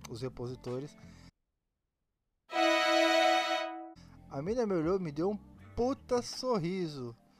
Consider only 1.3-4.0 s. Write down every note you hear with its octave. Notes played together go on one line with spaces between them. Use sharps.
E4 D#5 E5 F#5